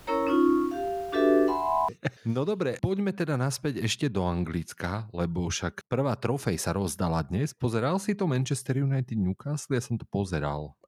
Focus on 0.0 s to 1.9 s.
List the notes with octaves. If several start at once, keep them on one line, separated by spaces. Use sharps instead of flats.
C#4 E4 A#4 C#5 A#5
C#4 D#4 F4
G4 F5
D4 F#4 G4 A4 B4 E5
E5 F#5 G#5 B5 C6